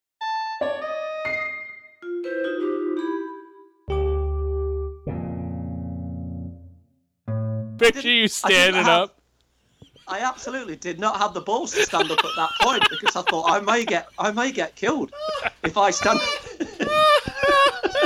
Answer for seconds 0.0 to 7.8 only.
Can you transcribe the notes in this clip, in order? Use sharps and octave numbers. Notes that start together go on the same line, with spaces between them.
A5
C#5 D5
D#5
C7
F4
E4 B4 C5
D#4 F4 F#4
G4
E4 G4 B5
D2 G4 D6
F2 A#2 C#3
A2